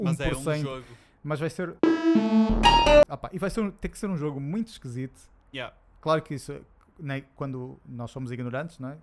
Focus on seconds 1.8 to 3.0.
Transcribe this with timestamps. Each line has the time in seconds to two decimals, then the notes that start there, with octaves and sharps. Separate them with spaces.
1.83 E4
2.15 A3
2.49 D#1
2.63 G#5 A#5
2.86 D1 D4